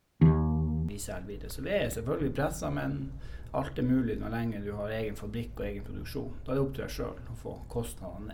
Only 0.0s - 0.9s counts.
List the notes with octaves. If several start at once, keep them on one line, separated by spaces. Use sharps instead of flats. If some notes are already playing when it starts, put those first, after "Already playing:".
D#2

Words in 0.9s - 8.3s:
vi selger videre. Så vi er selvfølgelig pressa, men alt er mulig når lenge du har egen fabrikk og egen produksjon. Da er det opp til deg sjøl å få kostnadene